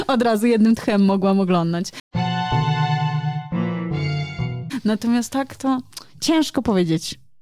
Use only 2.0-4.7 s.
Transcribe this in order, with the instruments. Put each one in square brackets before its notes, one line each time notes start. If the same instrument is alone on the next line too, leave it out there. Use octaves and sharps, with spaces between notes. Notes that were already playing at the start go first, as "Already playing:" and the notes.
[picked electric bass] B2 F3 [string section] F#5 A5 C6
[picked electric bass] B2 D3 D#3
[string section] A#2 E3 [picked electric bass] F3
[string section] F#2 F5 C#7 [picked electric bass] D3
[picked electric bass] B2 E3